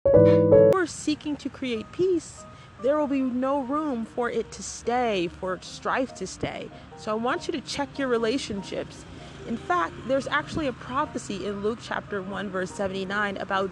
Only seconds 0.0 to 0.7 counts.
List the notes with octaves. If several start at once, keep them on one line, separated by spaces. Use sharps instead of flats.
C#5
G#2 E3 B4 D5
A4 C#5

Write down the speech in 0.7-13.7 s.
are seeking to create peace, there will be no room for it to stay, for strife to stay. So I want you to check your relationships. In fact, there's actually a prophecy in Luke chapter 1, verse 79 about